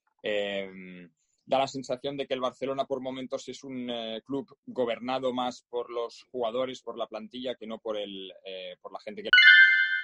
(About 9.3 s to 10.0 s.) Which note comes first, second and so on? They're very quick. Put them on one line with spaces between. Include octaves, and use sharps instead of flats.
F#6 C7 A6 G6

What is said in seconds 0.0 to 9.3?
Eh, da la sensación de que el Barcelona por momentos es un eh, club gobernado más por los jugadores, por la plantilla, que no por, el, eh, por la gente que